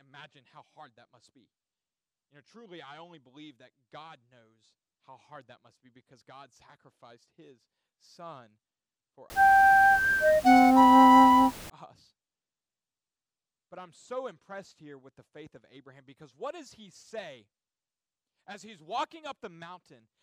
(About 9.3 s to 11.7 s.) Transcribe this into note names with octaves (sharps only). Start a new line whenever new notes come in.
G5 G6
D#5
C4 F#5
B5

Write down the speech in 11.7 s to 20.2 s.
us. But I'm so impressed here with the faith of Abraham because what does he say as he's walking up the mountain